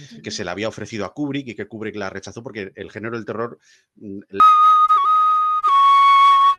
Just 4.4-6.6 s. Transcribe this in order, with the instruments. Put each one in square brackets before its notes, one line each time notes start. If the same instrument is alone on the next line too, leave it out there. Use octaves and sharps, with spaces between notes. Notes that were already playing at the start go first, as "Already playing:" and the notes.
Already playing: [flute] D#6
D#6
C#6
D#6
D#6
C#6